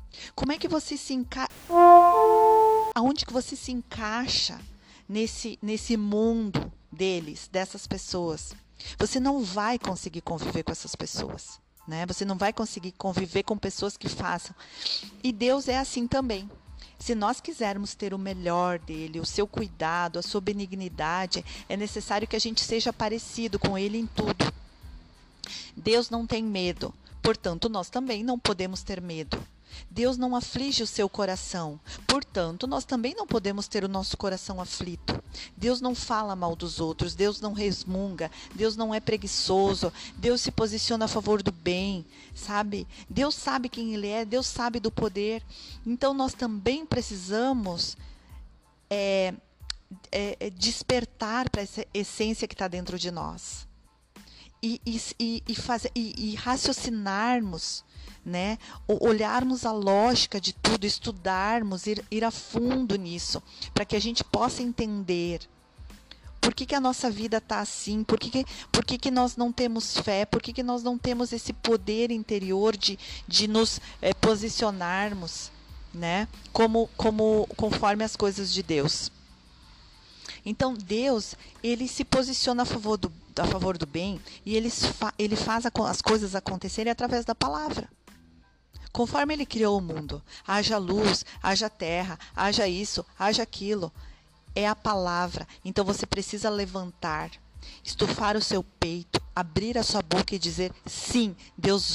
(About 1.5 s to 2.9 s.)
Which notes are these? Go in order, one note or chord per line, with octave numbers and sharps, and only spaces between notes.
F4
A4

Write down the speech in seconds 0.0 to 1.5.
Como é que você se encaixa?